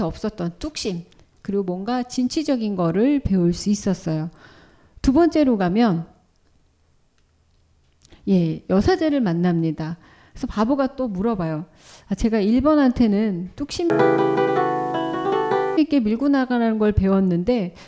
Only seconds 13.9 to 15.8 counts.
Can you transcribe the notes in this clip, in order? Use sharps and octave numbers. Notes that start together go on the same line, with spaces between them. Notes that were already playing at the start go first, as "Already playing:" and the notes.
Already playing: C#3 E3 A3
G4 B4
G4 B4
G4 B4
G4
F#4 A4
E4
F#4
G4
F#4 A4
G4 B4